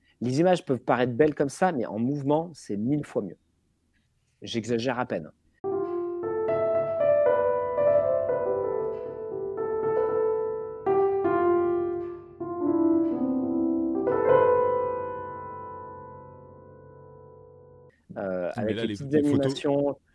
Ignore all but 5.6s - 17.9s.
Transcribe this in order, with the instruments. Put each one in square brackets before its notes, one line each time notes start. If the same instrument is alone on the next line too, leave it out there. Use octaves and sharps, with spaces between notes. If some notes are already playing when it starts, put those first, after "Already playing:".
[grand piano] G4
F4
A4
E5
E5
D5
B4
D5
E5
D5
C5
B4
G4
A4
B4
A4
G4
A4
A4
B4
A4
G4
F4
F4
D4
E4
D4
B3
C4
E4
G4
B4
A4
C5
B4